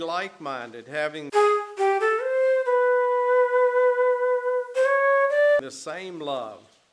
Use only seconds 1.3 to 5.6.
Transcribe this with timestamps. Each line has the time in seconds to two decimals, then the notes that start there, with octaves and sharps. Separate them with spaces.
1.33 G#4
1.78 G4
2.01 A4
2.22 C5
2.66 B4
4.75 C5
4.85 C#5
5.30 D5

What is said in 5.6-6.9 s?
the same love,